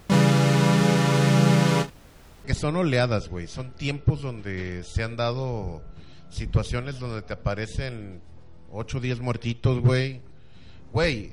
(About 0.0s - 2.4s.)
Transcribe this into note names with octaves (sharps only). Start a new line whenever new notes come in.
C#3 E3 G3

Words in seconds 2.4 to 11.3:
que son oleadas, güey. Son tiempos donde se han dado situaciones donde te aparecen 8 o 10 muertitos, güey. Güey,